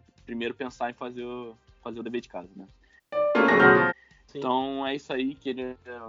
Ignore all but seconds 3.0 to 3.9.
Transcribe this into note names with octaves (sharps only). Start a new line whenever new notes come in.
D5
A3 A#3 C#4 F4
D1 A3 C#4 G#4 A#6
B2 F#3 G#3 F6 G6
F3